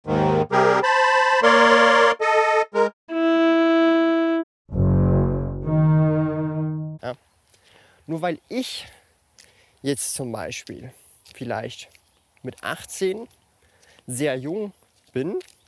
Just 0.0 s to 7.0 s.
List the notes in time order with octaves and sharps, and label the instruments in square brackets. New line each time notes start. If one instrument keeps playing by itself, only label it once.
[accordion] D#2 G#2 D#3
C3 G3 G4 G#4 A#4
C5 A5 B5
A#3 A#4 C#5 D5 C6
A4 D#5
G#3 A#4
[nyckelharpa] E4
[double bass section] F#1
D#3